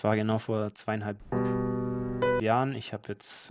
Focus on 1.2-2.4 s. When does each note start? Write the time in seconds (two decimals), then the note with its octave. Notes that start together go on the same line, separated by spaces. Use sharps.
1.32 B2 G3
2.22 B4